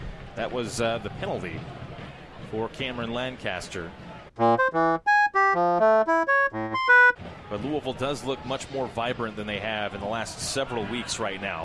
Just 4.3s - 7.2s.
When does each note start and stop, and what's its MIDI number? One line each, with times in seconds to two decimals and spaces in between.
4.39 4.55 46
4.59 4.68 72
4.73 4.95 52
5.07 5.26 80
5.35 5.54 67
5.54 5.78 53
5.80 6.02 57
6.07 6.23 64
6.28 6.46 73
6.53 6.74 45
6.74 6.88 84
6.89 7.10 71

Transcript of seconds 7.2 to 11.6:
But Louisville does look much more vibrant than they have in the last several weeks right now.